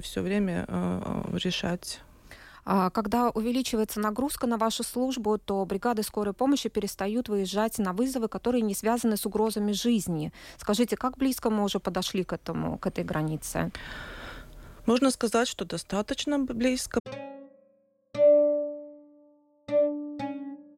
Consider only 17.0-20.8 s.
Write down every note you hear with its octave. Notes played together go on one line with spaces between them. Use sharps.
C4
C#4
D4
D4
C#4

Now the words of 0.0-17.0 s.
все время э, решать. А когда увеличивается нагрузка на вашу службу, то бригады скорой помощи перестают выезжать на вызовы, которые не связаны с угрозами жизни. Скажите, как близко мы уже подошли к этому, к этой границе? Можно сказать, что достаточно близко,